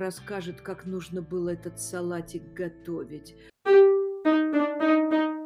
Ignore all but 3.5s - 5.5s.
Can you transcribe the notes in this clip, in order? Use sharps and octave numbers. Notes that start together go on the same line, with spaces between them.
G4
D#4
D4
D#4
D#4